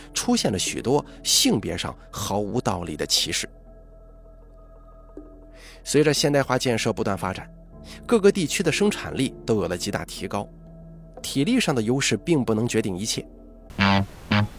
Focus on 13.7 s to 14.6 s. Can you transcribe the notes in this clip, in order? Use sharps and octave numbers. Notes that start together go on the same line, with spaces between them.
G2
G#2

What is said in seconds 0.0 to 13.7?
出现了许多性别上毫无道理的歧视。随着现代化建设不断发展，各个地区的生产力都有了极大提高，体力上的优势并不能决定一切。